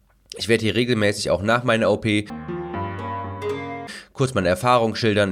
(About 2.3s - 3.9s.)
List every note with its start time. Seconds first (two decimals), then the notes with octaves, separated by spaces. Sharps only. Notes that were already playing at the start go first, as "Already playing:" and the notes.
Already playing: D#2 C4
2.48 F3
2.74 G2
2.98 A#3 C#4
3.24 G2
3.42 G#3
3.49 C#3 A#3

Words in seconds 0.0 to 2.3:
Ich werde hier regelmäßig auch nach meiner OP